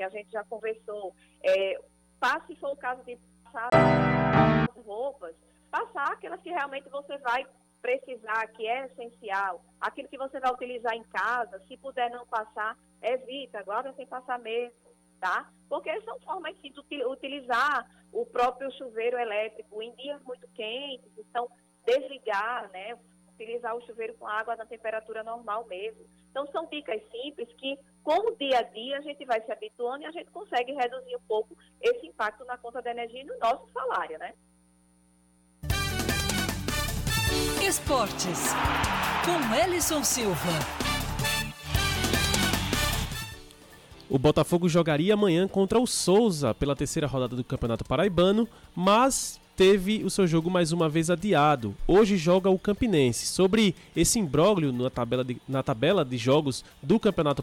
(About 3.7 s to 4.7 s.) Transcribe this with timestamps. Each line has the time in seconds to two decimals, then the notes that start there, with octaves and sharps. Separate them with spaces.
3.72 C2 C3 D#3 G3 B3 E5
4.33 D#2 D#3 A3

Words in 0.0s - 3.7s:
a gente já conversou. É, se for o caso de passar